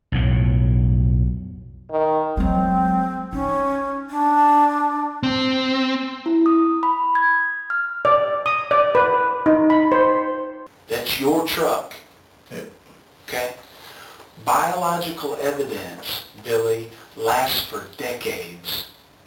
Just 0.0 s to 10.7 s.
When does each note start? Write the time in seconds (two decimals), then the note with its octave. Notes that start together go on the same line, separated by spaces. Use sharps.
0.12 B1 F2 A2
1.91 D#3
2.37 F#3 G#3 C4
3.33 C#4 D#4
4.10 D4
5.23 C4
6.26 E4
6.46 D#6
6.83 B5
7.15 G#6
7.70 F6
8.05 D5
8.46 D#6
8.71 D5
8.95 B4
9.46 D#4
9.70 B5
9.92 C5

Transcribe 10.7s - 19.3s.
that's your truck, Yeah. okay? Biological evidence, Billy, lasts for decades.